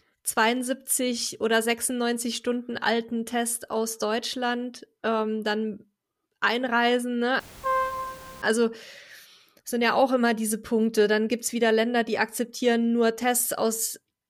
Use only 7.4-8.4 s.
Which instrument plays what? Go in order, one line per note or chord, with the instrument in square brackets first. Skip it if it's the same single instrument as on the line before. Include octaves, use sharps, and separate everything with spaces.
[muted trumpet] C5